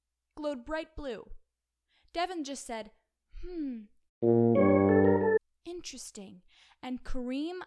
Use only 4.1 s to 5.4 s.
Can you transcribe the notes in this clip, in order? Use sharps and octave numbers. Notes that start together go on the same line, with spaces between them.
A#2
G2 C#5
A4
A#4
A4